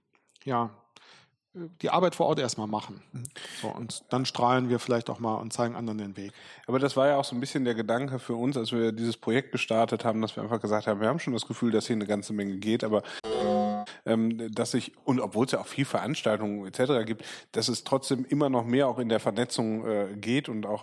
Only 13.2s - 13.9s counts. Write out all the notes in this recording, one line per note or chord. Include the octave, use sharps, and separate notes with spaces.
A2
B2
G#2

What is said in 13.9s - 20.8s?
ähm, dass sich, und obwohl es ja auch viel Veranstaltungen etc. gibt, dass es trotzdem immer noch mehr auch in der Vernetzung äh, geht und auch